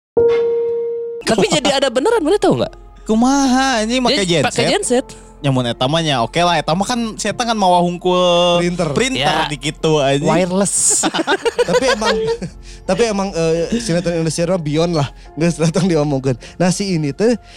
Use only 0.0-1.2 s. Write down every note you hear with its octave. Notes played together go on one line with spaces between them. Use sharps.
A#4